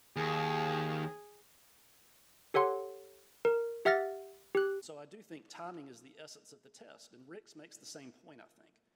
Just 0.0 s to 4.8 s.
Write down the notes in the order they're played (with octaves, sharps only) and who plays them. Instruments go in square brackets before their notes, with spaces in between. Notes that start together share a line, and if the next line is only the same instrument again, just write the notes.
[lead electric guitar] D#2 [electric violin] G#4
[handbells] G4 A4 C#5 F#5 C6
A#4
G4 E5 F#5 F6 A6 A#6
G4 F#6